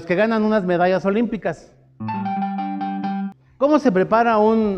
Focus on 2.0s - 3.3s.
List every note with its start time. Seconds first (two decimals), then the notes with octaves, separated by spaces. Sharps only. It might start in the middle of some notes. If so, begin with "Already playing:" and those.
Already playing: A2
2.08 A5
2.14 G3
2.25 G5
2.36 G3
2.42 G5
2.58 D4 G5
2.81 G3 G5
3.03 G3 G5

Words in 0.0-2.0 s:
que ganan unas medallas olímpicas.